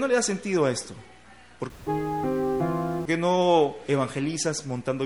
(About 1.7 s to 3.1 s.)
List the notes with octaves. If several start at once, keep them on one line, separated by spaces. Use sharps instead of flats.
D#3 G#4
C4 G4
E3 F4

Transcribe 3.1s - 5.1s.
qué no evangelizas montando